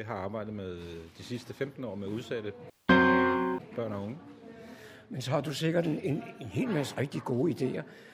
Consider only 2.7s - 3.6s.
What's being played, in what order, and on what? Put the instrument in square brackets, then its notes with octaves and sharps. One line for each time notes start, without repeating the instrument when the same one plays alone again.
[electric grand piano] F#2 C5 [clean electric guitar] F#3 [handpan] C4 [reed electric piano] C6 G6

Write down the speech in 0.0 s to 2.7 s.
Jeg har arbejdet med de sidste 15 år med udsatte